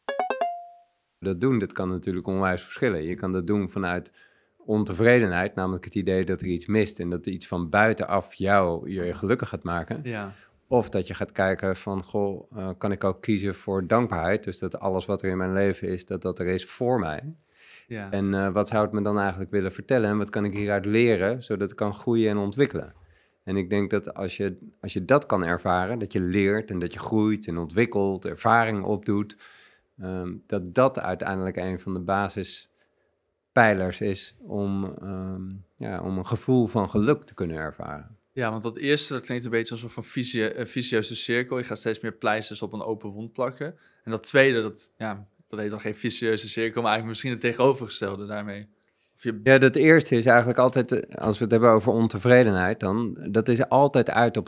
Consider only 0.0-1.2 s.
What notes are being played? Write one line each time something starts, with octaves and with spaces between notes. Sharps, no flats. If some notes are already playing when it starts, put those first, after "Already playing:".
C#5
F#5
C5
F5